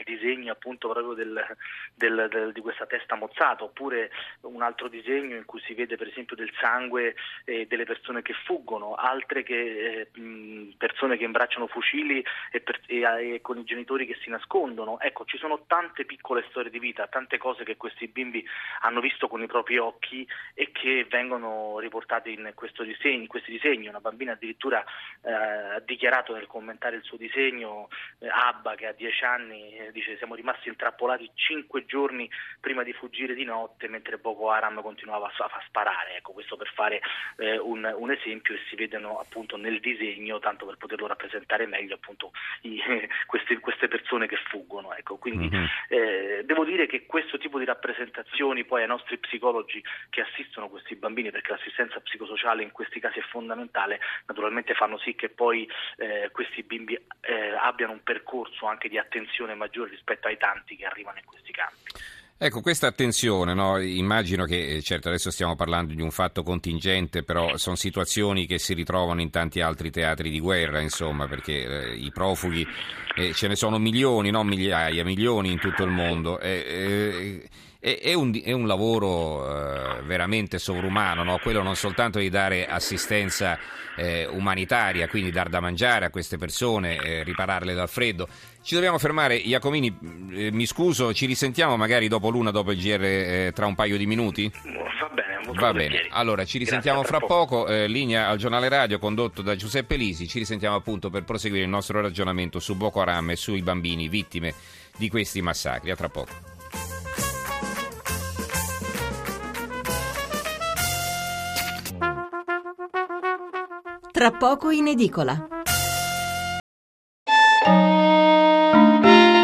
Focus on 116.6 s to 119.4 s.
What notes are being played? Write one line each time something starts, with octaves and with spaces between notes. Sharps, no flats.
A5
F#3 D#4 C#5 G#5
A3 D4
A3 F4 G4 A#5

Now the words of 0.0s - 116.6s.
disegno appunto proprio del, del, del, di questa testa mozzata, oppure un altro disegno in cui si vede per esempio del sangue eh, delle persone che fuggono, altre che, eh, persone che imbracciano fucili e, per, e, e con i genitori che si nascondono. Ecco, ci sono tante piccole storie di vita, tante cose che questi bimbi hanno visto con i propri occhi e che vengono riportate in disegno, in questi disegni. Una bambina addirittura eh, ha dichiarato nel commentare il suo disegno, eh, Abba che ha dieci anni, eh, dice siamo rimasti intrappolati cinque giorni prima di fuggire di notte mentre Boko Haram continuava a, a sparare. Ecco, questo per fare eh, un, un, esempio e si vedono appunto nel disegno, tanto per poterlo rappresentare meglio appunto i, queste, queste, persone che fuggono. Ecco. Quindi mm-hmm. devo dire che questo tipo di rappresentazioni poi ai nostri psicologi che assistono questi bambini, perché l'assistenza psicosociale in questi casi è fondamentale, naturalmente fanno sì che poi eh, questi bimbi eh, abbiano un percorso anche di attenzione maggiore rispetto ai tanti che arrivano in questi campi. Ecco, questa attenzione, no? immagino che, eh, certo adesso stiamo parlando di un fatto contingente, però sono situazioni che si ritrovano in tanti altri teatri di guerra, insomma, perché eh, i profughi eh, ce ne sono milioni, non migliaia, milioni in tutto il mondo. Eh, è, un, è un, lavoro eh, veramente sovrumano, no? quello non soltanto di dare assistenza eh, umanitaria, quindi dar da mangiare a queste persone, eh, ripararle dal freddo. Ci dobbiamo fermare, Iacomini, eh, mi scuso, ci risentiamo magari dopo l'una, dopo il GR eh, tra un paio di minuti? Va bene, Va bene, allora ci risentiamo Grazie, fra poco, poco. Eh, linea al giornale radio condotto da Giuseppe Lisi, ci risentiamo appunto per proseguire il nostro ragionamento su Boko Haram e sui bambini vittime di questi massacri. A tra poco. Tra poco in edicola.